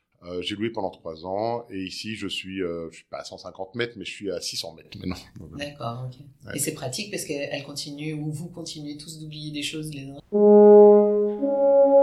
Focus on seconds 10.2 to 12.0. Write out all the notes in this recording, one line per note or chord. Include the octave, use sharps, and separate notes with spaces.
G#3
C#4